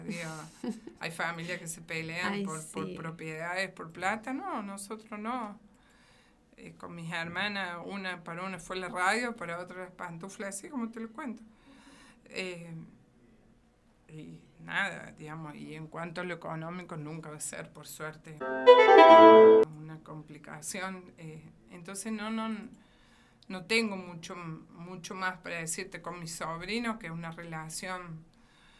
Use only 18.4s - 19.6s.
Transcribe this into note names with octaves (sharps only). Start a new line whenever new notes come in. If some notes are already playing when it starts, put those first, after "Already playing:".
Already playing: C3
B4
A4
G4
E4
A2 E4
B2
C3